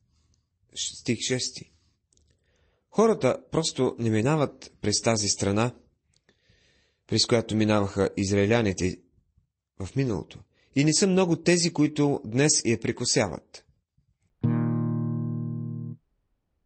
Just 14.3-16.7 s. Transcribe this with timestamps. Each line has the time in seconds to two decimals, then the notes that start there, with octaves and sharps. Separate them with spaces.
14.44 A#2 D#3